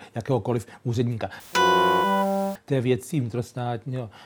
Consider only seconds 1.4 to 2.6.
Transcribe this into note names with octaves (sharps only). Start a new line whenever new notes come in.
F#2 F3 F#4 B4
G3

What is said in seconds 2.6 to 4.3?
To je věcí vnitrostátního